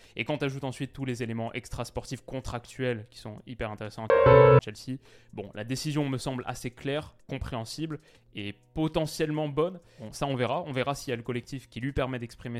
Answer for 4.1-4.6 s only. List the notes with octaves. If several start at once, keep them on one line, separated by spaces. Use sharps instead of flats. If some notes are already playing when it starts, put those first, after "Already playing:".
Already playing: A#4 C5 C#5
C3 A4 B4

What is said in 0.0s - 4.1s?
Et quand tu ajoutes ensuite tous les éléments extrasportifs contractuels qui sont hyper intéressants à